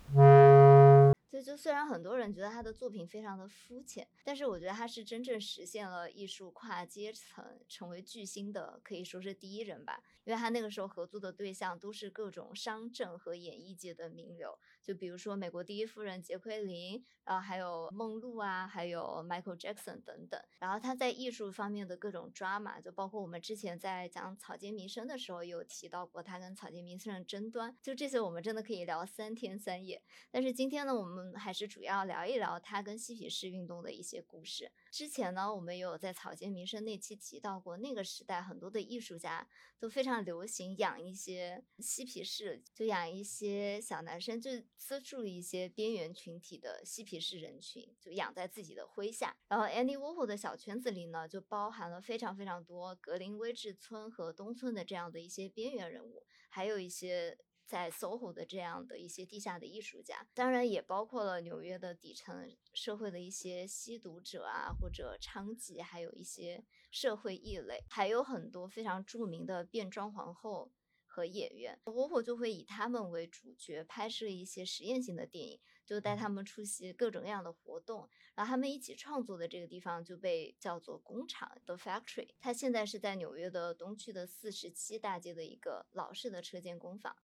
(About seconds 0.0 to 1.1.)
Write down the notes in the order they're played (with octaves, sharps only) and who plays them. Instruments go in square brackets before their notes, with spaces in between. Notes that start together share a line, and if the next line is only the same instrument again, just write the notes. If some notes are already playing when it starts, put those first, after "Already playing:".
[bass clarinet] C#3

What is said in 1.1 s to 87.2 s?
所以，就虽然很多人觉得他的作品非常的肤浅，但是我觉得他是真正实现了艺术跨阶层成为巨星的，可以说是第一人吧。因为他那个时候合作的对象都是各种商政和演艺界的名流，就比如说美国第一夫人杰奎琳，然后还有梦露啊，还有 Michael Jackson 等等。然后他在艺术方面的各种 drama，就包括我们之前在讲草间弥生的时候有提到过他跟草间弥生的争端，就这些我们真的可以聊三天三夜。但是今天呢，我们还是主要聊一聊他跟嬉皮士运动的一些故事。之前呢，我们有在草间弥生那期提到过，那个时代很多的艺术家都非常流行养一些嬉皮士，就养一些小男生，就资助一些边缘群体的嬉皮士人群，就养在自己的麾下。然后 Andy Warhol 的小圈子里呢，就包含了非常非常多格林威治村和东村的这样的一些边缘人物，还有一些在 SOHO 的这样的一些地下的艺术家，当然也包括了纽约的底层社会的一些吸毒者啊，或者娼妓，还有一些社会异类，还有很多非常著名的变装皇后。和演员，沃霍就会以他们为主角，拍摄一些实验性的电影，就带他们出席各种各样的活动，然后他们一起创作的这个地方就被叫做工厂 The Factory。它现在是在纽约的东区的四十七大街的一个老式的车间工坊。